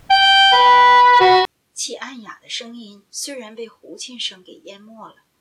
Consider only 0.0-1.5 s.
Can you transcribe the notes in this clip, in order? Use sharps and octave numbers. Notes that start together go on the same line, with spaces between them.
G5
B4
F#4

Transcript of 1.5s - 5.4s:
其暗哑的声音虽然被胡琴声给淹没了，